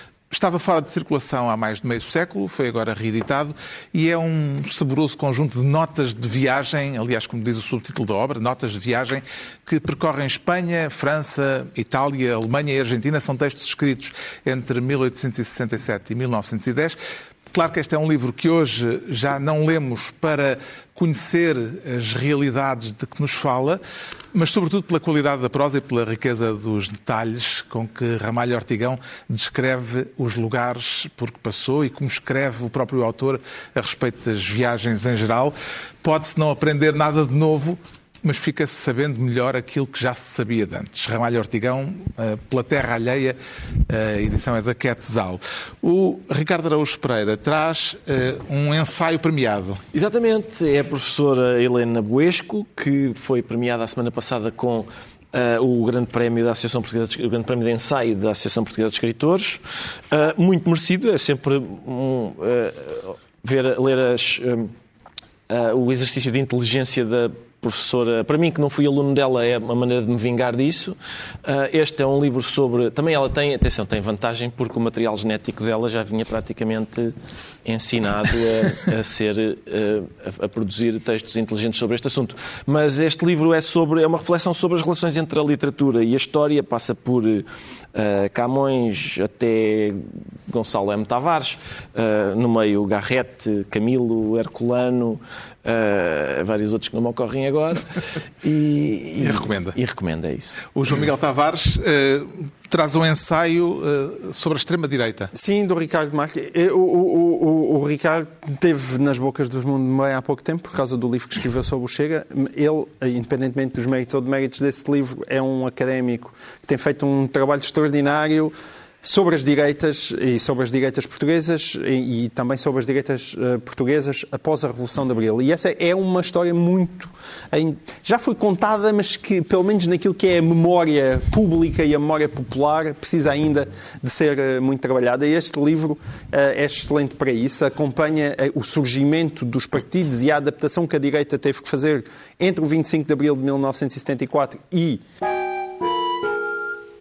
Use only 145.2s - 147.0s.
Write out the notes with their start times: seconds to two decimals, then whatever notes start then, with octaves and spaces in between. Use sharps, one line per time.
145.22 F#4 D#5 G5 G#5
145.81 F4 A4 A#4 B5
146.23 G#4 A#4 F6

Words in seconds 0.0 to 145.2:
Estava fora de circulação há mais de meio século, foi agora reeditado e é um saboroso conjunto de notas de viagem, aliás, como diz o subtítulo da obra, notas de viagem que percorrem Espanha, França, Itália, Alemanha e Argentina. São textos escritos entre 1867 e 1910. Claro que este é um livro que hoje já não lemos para conhecer as realidades de que nos fala, mas sobretudo pela qualidade da prosa e pela riqueza dos detalhes com que Ramalho Ortigão descreve os lugares por que passou e como escreve o próprio autor a respeito das viagens em geral. Pode-se não aprender nada de novo, mas fica-se sabendo melhor aquilo que já se sabia de antes. Ramalho Ortigão, eh, pela Terra Alheia, a edição é da Quetzal. O Ricardo Araújo Pereira traz eh, um ensaio premiado. Exatamente, é a professora Helena Buesco, que foi premiada a semana passada com eh, o Grande Prémio da Associação Portuguesa de, o Grande Prémio de Ensaio da Associação Portuguesa de Escritores. Eh, muito merecido, é sempre um, eh, ver, ler as, eh, eh, o exercício de inteligência da professora, para mim que não fui aluno dela, é uma maneira de me vingar disso. Ah, este é um livro sobre. Também ela tem, atenção, tem vantagem porque o material genético dela já vinha praticamente ensinado a, a ser a, a produzir textos inteligentes sobre este assunto. Mas este livro é sobre é uma reflexão sobre as relações entre a literatura e a história, passa por ah, Camões até Gonçalo M. Tavares, ah, no meio Garrete, Camilo, Herculano, ah, vários outros que não me ocorrem agora. E, E recomenda. E recomenda, é isso. O João Miguel Tavares eh, traz um ensaio eh, sobre a extrema-direita. Sim, do Ricardo Marques. Eh, O, o, o, o Ricardo teve nas bocas do mundo bem há pouco tempo, por causa do livro que escreveu sobre o Chega. Ele, independentemente dos méritos ou deméritos desse livro, é um académico que tem feito um trabalho extraordinário sobre as direitas e sobre as direitas portuguesas e, e também sobre as direitas eh, portuguesas após a Revolução de Abril. E essa é uma história muito. em- já foi contada, mas que, pelo menos naquilo que é a memória pública e a memória popular, precisa ainda de ser eh, muito trabalhada. E este livro eh, é excelente para isso. Acompanha o surgimento dos partidos e a adaptação que a direita teve que fazer entre o 25 de abril de 1974 e